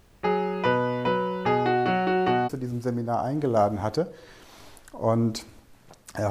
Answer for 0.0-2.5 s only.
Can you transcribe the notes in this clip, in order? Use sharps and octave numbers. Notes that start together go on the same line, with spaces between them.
F#3 G#4
B2 B4
F#3 B4
B2 G#4
F#4
F#3 F#4
F#4
B2 F#4